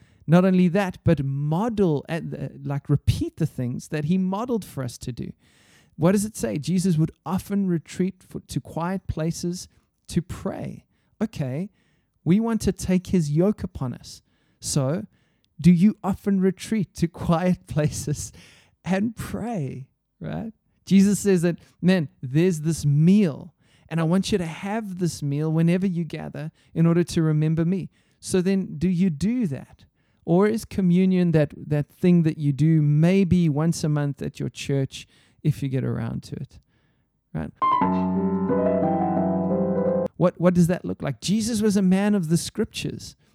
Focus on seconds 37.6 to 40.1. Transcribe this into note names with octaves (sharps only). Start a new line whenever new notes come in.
C6
B5
F#2 A5
G3
F#2 B4
D#5
E5
E3 G5
F#5
F#2 E5
G3 C5
B4
C5